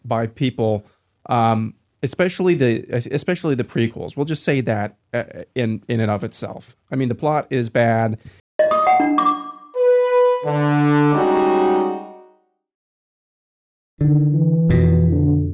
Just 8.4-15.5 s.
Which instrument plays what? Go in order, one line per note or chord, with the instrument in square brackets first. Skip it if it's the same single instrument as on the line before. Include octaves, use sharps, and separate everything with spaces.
[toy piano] D#5
D#6
F#5
D4
D6
[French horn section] B4
D3
G3 G#3 C#4 D#4 F#4
[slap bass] D3 [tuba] D#3
[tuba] E3
[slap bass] F2 B2
[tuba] D3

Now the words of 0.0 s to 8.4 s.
by people. Um, especially the especially the prequels. We'll just say that uh, in in and of itself. I mean, the plot is bad